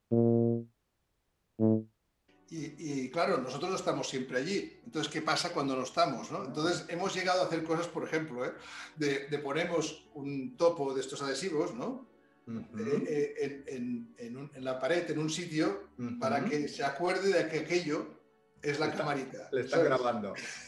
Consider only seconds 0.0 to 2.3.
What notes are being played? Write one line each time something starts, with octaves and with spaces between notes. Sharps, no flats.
A#2
A2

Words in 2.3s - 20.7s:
Y, claro, nosotros no estamos siempre allí. Entonces, ¿qué pasa cuando no estamos? ¿no? Entonces, hemos llegado a hacer cosas, por ejemplo, ¿eh? de, ponemos un topo de estos adhesivos, ¿no? Eh, eh, en, la pared, en un sitio, para que se acuerde de que aquello es la camarita. Le está grabando.